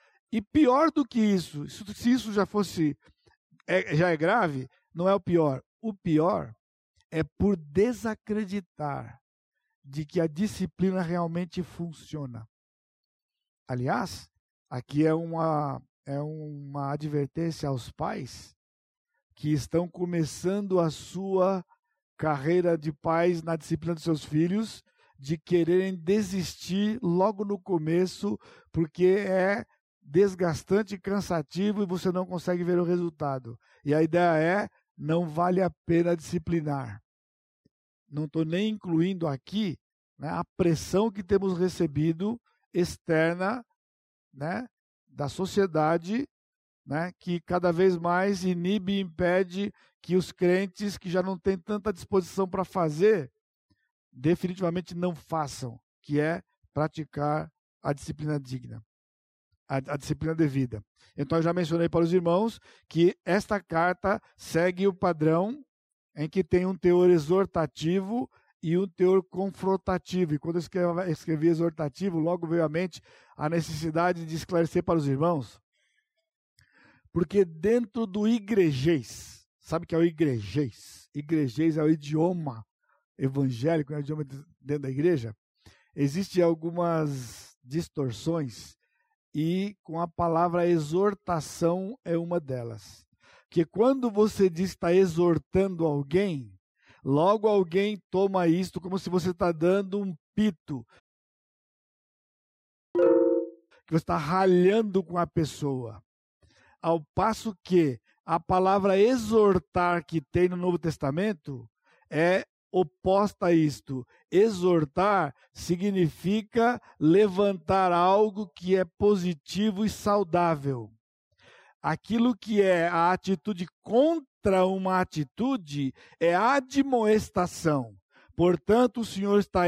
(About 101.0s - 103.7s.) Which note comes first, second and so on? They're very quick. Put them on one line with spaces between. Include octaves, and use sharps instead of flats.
F4 C5 A#4 E4